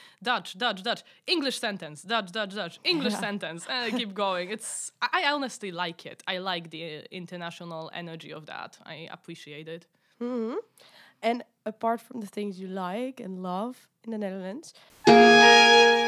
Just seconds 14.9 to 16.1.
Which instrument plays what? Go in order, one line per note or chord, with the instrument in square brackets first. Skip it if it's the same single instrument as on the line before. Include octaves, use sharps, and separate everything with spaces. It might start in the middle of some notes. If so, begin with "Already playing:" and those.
[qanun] A#3 G#4 [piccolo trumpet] G#5
[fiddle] A#4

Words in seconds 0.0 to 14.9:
Dutch, Dutch, Dutch, English sentence, Dutch, Dutch, Dutch, English Yeah. sentence, and I keep going. It's I I honestly like it. I like the international energy of that. I appreciate it. Mm-hmm. And apart from the things you like and love in the Netherlands,